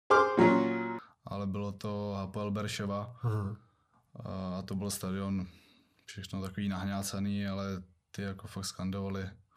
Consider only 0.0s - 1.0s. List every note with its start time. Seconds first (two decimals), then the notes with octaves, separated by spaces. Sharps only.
0.10 G#4 C5 C6 D6 F6
0.37 A#2 F#3 C#4 F4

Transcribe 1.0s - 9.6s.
ale bylo to Hapoel Berševa uh-huh. a to byl stadion všechno takový nahňácaný, ale ty jako fakt skandovali